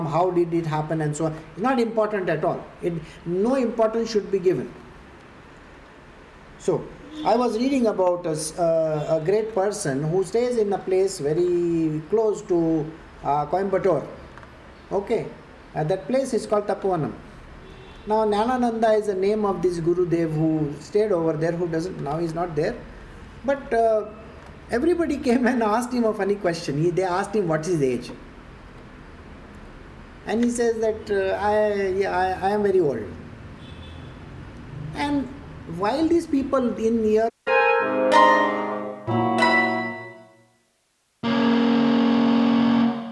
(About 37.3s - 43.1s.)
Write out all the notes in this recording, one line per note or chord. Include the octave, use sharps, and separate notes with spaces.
A4 A#4 C5 G#5
G#2 C3
D4 D#5 A#5 C6
A#2 F#3 A#3 E4
E5 F#5 B5
A#3 C#4